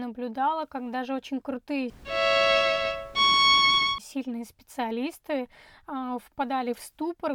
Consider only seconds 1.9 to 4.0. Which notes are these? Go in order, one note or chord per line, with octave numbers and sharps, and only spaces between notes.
C#5 E5
C#6